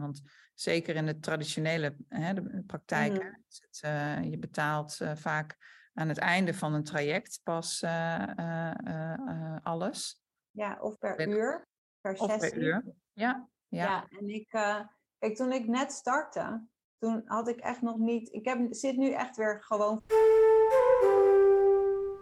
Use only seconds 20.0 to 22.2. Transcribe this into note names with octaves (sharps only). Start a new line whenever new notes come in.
A4
C5
B4
G4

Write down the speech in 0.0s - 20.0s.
Want zeker in de traditionele hè, de praktijk, Mhm. is het, eh, je betaalt eh, vaak aan het einde van een traject pas eh, eh, eh, eh, alles. ja of per uur, per Of sessie. per uur. Ja, ja. Ja, en ik, kijk, toen ik net startte, toen had ik echt nog niet. Ik heb, zit nu echt weer gewoon